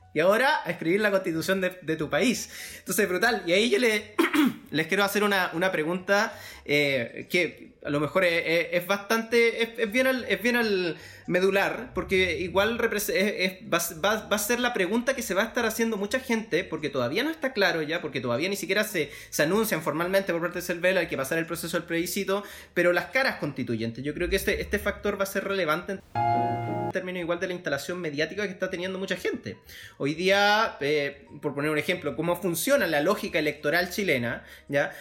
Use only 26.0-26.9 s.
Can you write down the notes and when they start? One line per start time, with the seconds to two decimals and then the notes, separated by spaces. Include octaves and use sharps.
26.15 A#2 F5 G#5
26.33 F#3 B3 D#4
26.50 A#2
26.68 F3 G#3 D#4